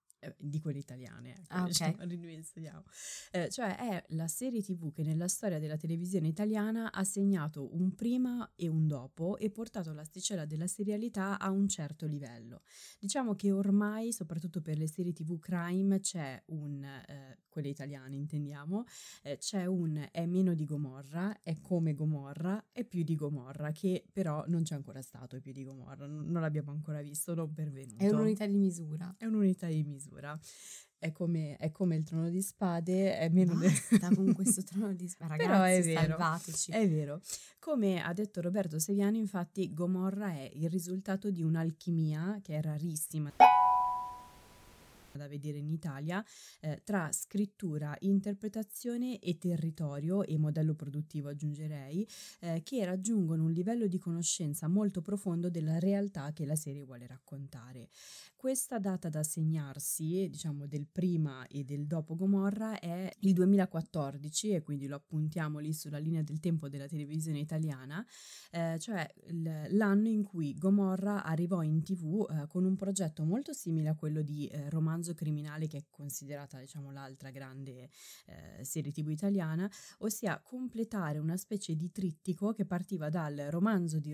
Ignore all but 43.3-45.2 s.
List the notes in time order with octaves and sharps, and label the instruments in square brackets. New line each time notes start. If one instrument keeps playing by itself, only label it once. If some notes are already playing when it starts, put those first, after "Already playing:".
[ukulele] F#5 G#5 A#5 B5